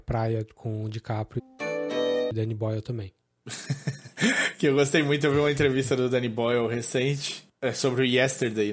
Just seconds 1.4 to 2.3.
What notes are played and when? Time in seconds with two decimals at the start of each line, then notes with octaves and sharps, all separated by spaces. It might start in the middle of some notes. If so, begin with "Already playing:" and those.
Already playing: C4
1.59 E3 A3 D4 F#4 D5
1.90 B2 G3 B3 E4 G4 D#5